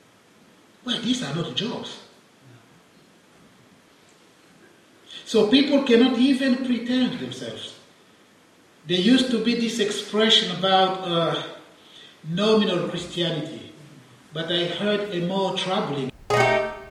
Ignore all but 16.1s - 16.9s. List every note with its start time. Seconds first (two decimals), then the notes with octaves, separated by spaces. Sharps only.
16.30 G#4
16.34 D#4
16.37 A3
16.40 G4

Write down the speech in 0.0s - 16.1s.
Well, these are not jobs. So people cannot even pretend themselves. There used to be this expression about uh, nominal Christianity, but I heard a more troubling